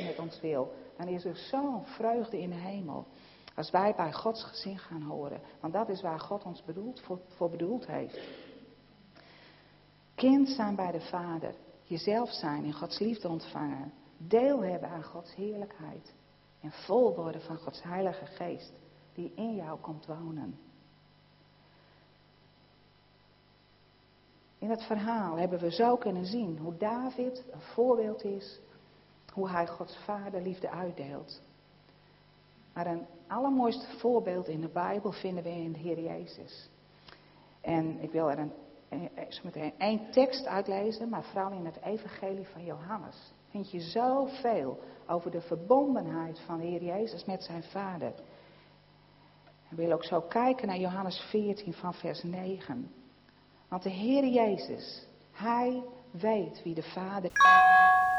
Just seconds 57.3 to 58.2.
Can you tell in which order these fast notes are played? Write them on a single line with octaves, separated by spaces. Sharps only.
G#6 C#6 F#5